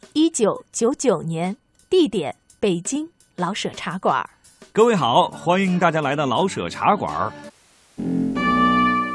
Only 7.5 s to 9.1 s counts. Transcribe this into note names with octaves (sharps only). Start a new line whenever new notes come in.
F1
B1 D5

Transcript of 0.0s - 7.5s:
一九九九年，地点北京老舍茶馆。各位好，欢迎大家来到老舍茶馆。